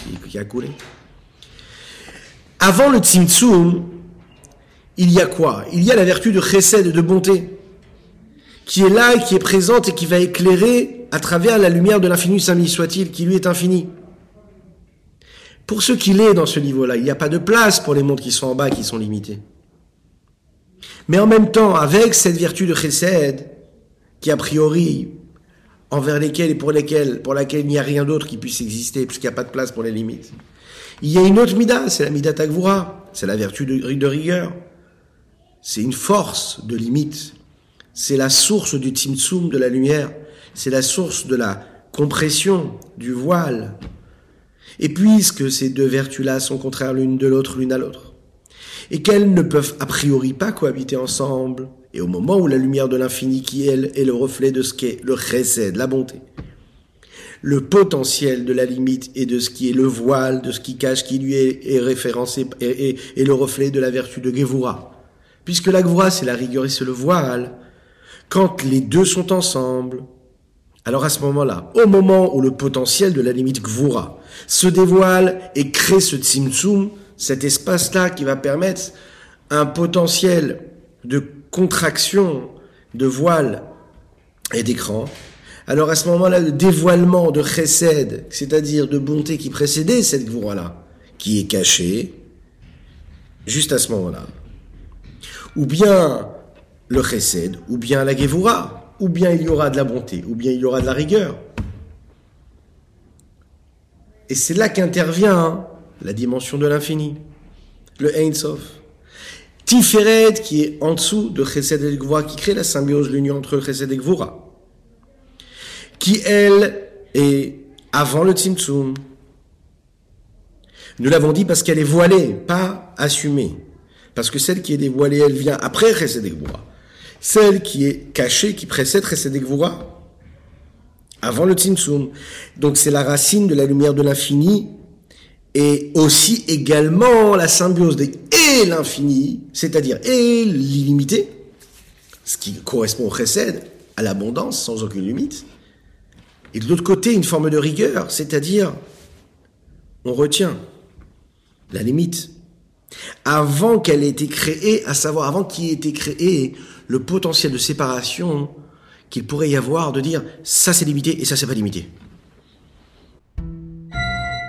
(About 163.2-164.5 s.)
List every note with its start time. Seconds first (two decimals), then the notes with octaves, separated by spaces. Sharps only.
163.38 E3
163.94 D#1 B1 F5 B6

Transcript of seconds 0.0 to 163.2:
qui, a coulé. Avant le Tzimtzum, il y a quoi? Il y a la vertu de chesed, de bonté, qui est là qui est présente et qui va éclairer à travers la lumière de l'infini, saint soit-il, qui lui est infini. Pour ce qu'il est dans ce niveau-là, il n'y a pas de place pour les mondes qui sont en bas, qui sont limités. Mais en même temps, avec cette vertu de chesed, qui a priori, envers lesquelles et pour lesquelles, pour laquelle il n'y a rien d'autre qui puisse exister, puisqu'il n'y a pas de place pour les limites. Il y a une autre mida, c'est la mida tagvura, c'est la vertu de, rigueur. C'est une force de limite. C'est la source du timtsum de la lumière. C'est la source de la compression du voile. Et puisque ces deux vertus-là sont contraires l'une de l'autre, l'une à l'autre, et qu'elles ne peuvent a priori pas cohabiter ensemble. Et au moment où la lumière de l'infini qui elle est le reflet de ce qu'est le chesed, la bonté, le potentiel de la limite et de ce qui est le voile, de ce qui cache, qui lui est, référencé et, le reflet de la vertu de Gevura. Puisque la Gevura c'est la rigueur et c'est le voile. Quand les deux sont ensemble, alors à ce moment-là, au moment où le potentiel de la limite Gvura se dévoile et crée ce Tzimtzum, cet espace-là qui va permettre un potentiel de contraction de voile et d'écran, alors à ce moment-là, le dévoilement de chesed, c'est-à-dire de bonté qui précédait cette voie-là, qui est cachée, juste à ce moment-là. Ou bien le chesed, ou bien la gevura, ou bien il y aura de la bonté, ou bien il y aura de la rigueur. Et c'est là qu'intervient la dimension de l'infini, le Ein Sof. Tiferet, qui est en dessous de Chesed et qui crée la symbiose, l'union entre Chesed et Gvura, qui, elle, est avant le Tzimtzum. Nous l'avons dit parce qu'elle est voilée, pas assumée. Parce que celle qui est dévoilée, elle vient après Chesed et. Celle qui est cachée, qui précède Chesed et Gvura, avant le Tzimtzum. Donc c'est la racine de la lumière de l'infini et aussi également la symbiose de et l'infini, c'est-à-dire et l'illimité, ce qui correspond au chesed, à l'abondance sans aucune limite, Et de l'autre côté, une forme de rigueur, c'est-à-dire, on retient la limite. Avant qu'elle ait été créée, à savoir avant qu'il ait été créé le potentiel de séparation qu'il pourrait y avoir de dire ça c'est limité et ça c'est pas limité.